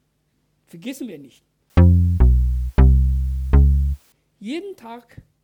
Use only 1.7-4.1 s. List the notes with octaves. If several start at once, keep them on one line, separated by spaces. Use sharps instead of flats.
F2
B1
C2
C#2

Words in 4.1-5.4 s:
jeden Tag